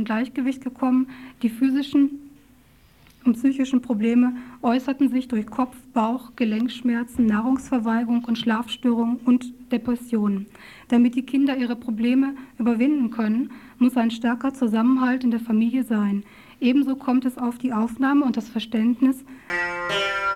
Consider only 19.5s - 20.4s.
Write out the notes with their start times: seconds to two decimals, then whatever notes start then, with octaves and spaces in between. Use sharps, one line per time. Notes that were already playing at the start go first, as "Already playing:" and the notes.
Already playing: F3
19.89 G3